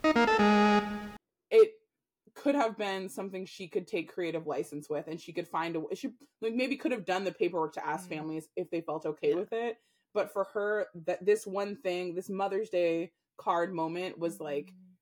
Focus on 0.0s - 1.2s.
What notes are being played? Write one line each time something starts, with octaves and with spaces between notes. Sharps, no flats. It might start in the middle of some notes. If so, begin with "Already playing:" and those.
D#4
A#3
A4
G#3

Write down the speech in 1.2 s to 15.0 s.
it could have been something she could take creative license with, and she could find a way she like maybe could have done the paperwork to ask mm-hmm. families if they felt okay yeah. with it. But for her, that this one thing, this Mother's Day card moment was like mm-hmm.